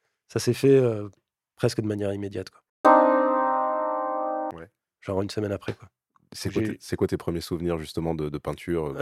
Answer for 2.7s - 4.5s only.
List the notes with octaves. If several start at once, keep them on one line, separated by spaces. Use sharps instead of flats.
C4 D4 D#4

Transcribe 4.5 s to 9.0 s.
Ouais. Genre une semaine après. Quoi. C'est quoi, tes- c'est quoi tes premiers souvenirs justement de, de peinture?